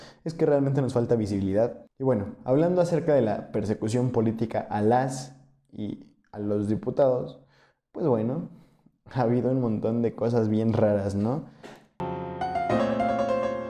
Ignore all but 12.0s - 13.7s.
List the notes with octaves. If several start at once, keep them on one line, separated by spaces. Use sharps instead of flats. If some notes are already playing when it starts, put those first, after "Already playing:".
Already playing: F2 C#3 F#3 C4 A5
F#5
F5
A#2 A3 C4 D#5
C#5
C#5
F5
C#5
C#5
C5
C#5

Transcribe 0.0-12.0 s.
es que realmente nos falta visibilidad. Y bueno, hablando acerca de la persecución política a las y a los diputados, pues bueno, ha habido un montón de cosas bien raras, ¿no?